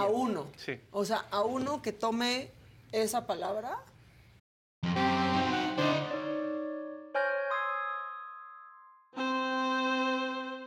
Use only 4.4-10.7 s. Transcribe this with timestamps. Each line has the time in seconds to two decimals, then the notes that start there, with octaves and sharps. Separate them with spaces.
4.83 F2
4.96 F#2 C4 G4
5.33 D#4 F#4
5.52 F#5
5.78 D3 E4 C5 D#5
6.11 D#4 C#5 D5
7.14 C5 C#5 G#5 F6 G6 A#6
7.50 C6 D#6 E6 G#6 C7
9.14 C4 C5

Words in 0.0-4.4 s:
a uno. Sí. O sea, a uno que tome esa palabra